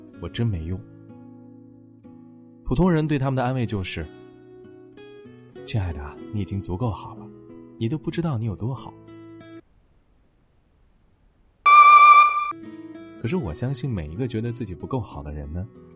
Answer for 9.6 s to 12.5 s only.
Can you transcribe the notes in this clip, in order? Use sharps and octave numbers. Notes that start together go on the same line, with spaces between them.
D6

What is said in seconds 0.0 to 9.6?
我真没用。”普通人对他们的安慰就是：“亲爱的，你已经足够好了，你都不知道你有多好。”